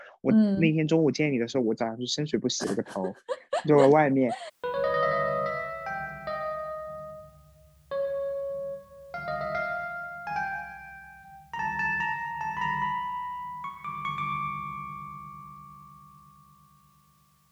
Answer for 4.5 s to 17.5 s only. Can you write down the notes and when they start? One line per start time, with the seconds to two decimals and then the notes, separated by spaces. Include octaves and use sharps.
4.64 B4
4.74 C#5
4.84 D#5
4.94 D#5
5.03 E5
5.12 D#5
5.46 E5
5.86 G5
6.27 D#5
7.91 C#5
9.14 F5
9.28 D#5
9.41 E5
9.55 F5
10.27 G#5
10.36 G5
11.54 A#5
11.59 A5
11.79 A5
12.00 A#5
12.41 A5
12.57 B5
12.61 A#5
12.82 B5
13.64 C#6
13.84 D6
14.05 C#6
14.18 D6